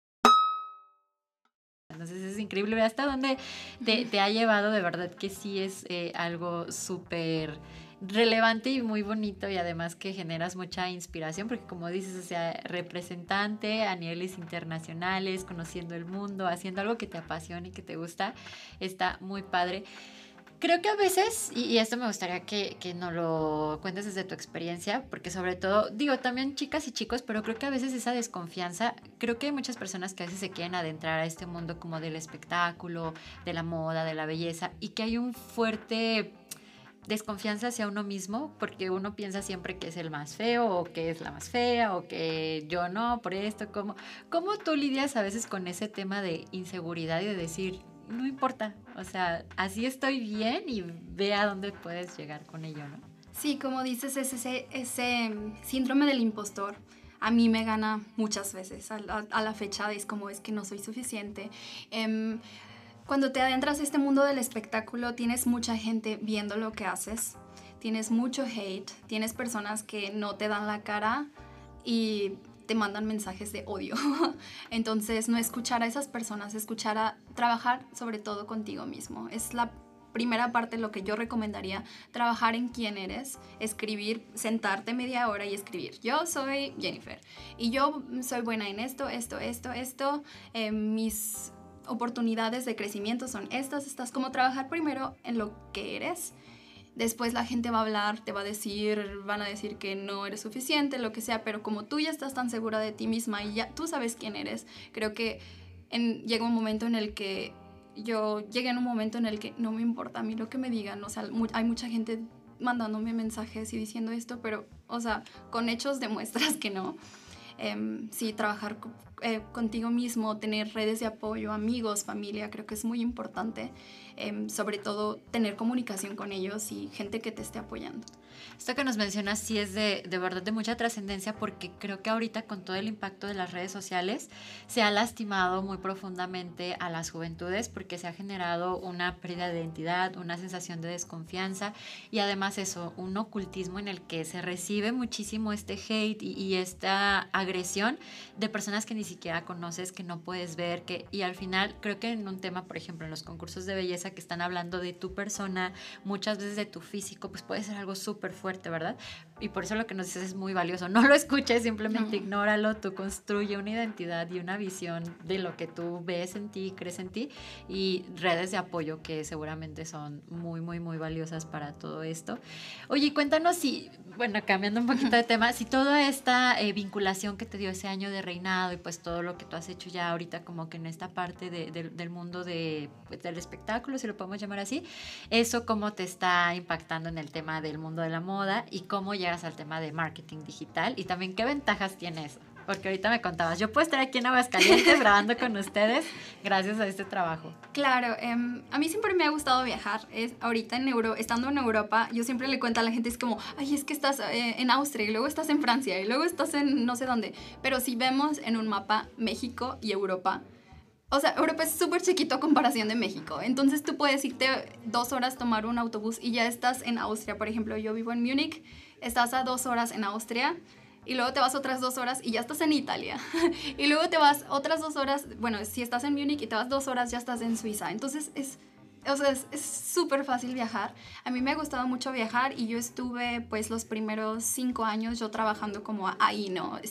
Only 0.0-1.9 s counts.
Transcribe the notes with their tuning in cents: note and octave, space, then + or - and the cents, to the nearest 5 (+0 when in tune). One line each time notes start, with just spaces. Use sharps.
D#6 +45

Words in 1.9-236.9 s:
Entonces es increíble hasta dónde te, te ha llevado, de verdad que sí es eh, algo súper relevante y muy bonito y además que generas mucha inspiración porque como dices, o sea, representante a niveles internacionales, conociendo el mundo, haciendo algo que te apasiona y que te gusta, está muy padre. Creo que a veces, y, y esto me gustaría que, que nos lo cuentes desde tu experiencia, porque sobre todo, digo, también chicas y chicos, pero creo que a veces esa desconfianza, creo que hay muchas personas que a veces se quieren adentrar a este mundo como del espectáculo, de la moda, de la belleza, y que hay un fuerte desconfianza hacia uno mismo porque uno piensa siempre que es el más feo o que es la más fea o que yo no, por esto, ¿cómo, cómo tú lidias a veces con ese tema de inseguridad y de decir, no importa, o sea, así estoy bien y ve a dónde puedes llegar con ello, ¿no? Sí, como dices, es ese, ese síndrome del impostor. A mí me gana muchas veces. A la, a la fecha es como es que no soy suficiente. Em, cuando te adentras a este mundo del espectáculo, tienes mucha gente viendo lo que haces. Tienes mucho hate. Tienes personas que no te dan la cara y te mandan mensajes de odio. Entonces, no escuchar a esas personas, escuchar a trabajar sobre todo contigo mismo. Es la primera parte lo que yo recomendaría, trabajar en quién eres, escribir, sentarte media hora y escribir. Yo soy Jennifer y yo soy buena en esto, esto, esto, esto. Eh, mis oportunidades de crecimiento son estas, estas. Como trabajar primero en lo que eres. Después la gente va a hablar, te va a decir, van a decir que no eres suficiente, lo que sea, pero como tú ya estás tan segura de ti misma y ya tú sabes quién eres, creo que llega un momento en el que yo llegué en un momento en el que no me importa a mí lo que me digan, o sea, hay mucha gente mandándome mensajes y diciendo esto, pero, o sea, con hechos demuestras que no. Eh, sí, trabajar eh, contigo mismo, tener redes de apoyo, amigos, familia, creo que es muy importante. Eh, sobre todo, tener comunicación con ellos y gente que te esté apoyando. Esto que nos mencionas sí es de, de verdad de mucha trascendencia porque creo que ahorita con todo el impacto de las redes sociales se ha lastimado muy profundamente a las juventudes porque se ha generado una pérdida de identidad, una sensación de desconfianza y además eso, un ocultismo en el que se recibe muchísimo este hate y, y esta agresión de personas que ni siquiera conoces, que no puedes ver, que y al final creo que en un tema, por ejemplo, en los concursos de belleza que están hablando de tu persona, muchas veces de tu físico, pues puede ser algo súper fuerte, ¿verdad? Y por eso lo que nos dices es muy valioso. No lo escuches, simplemente No. ignóralo, tú construye una identidad y una visión de lo que tú ves en ti, crees en ti y redes de apoyo que seguramente son muy, muy, muy valiosas para todo esto. Oye, cuéntanos si, bueno, cambiando un poquito de tema, si toda esta eh, vinculación que te dio ese año de reinado y pues todo lo que tú has hecho ya ahorita como que en esta parte de- de- del mundo de, pues, del espectáculo, si lo podemos llamar así, eso cómo te está impactando en el tema del mundo de la moda y cómo llegas al tema de marketing digital y también qué ventajas tiene eso. Porque ahorita me contabas, yo puedo estar aquí en Aguascalientes grabando con ustedes gracias a este trabajo. Claro, em, a mí siempre me ha gustado viajar. Es, ahorita en Euro, estando en Europa, yo siempre le cuento a la gente, es como, ay, es que estás eh, en Austria y luego estás en Francia y luego estás en no sé dónde. Pero si vemos en un mapa México y Europa, o sea, Europa es súper chiquito a comparación de México. Entonces tú puedes irte dos horas, tomar un autobús y ya estás en Austria. Por ejemplo, yo vivo en Múnich, estás a dos horas en Austria y luego te vas otras dos horas y ya estás en Italia. y luego te vas otras dos horas, bueno, si estás en Múnich y te vas dos horas, ya estás en Suiza. Entonces es o sea, es súper fácil viajar. A mí me ha gustado mucho viajar y yo estuve pues los primeros cinco años yo trabajando como ahí, ¿no?